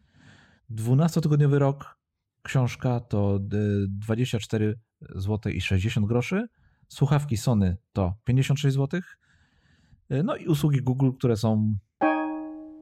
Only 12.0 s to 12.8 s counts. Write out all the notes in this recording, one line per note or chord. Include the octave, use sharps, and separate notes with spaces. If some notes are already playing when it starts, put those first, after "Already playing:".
D#4 C#5 G5 G#5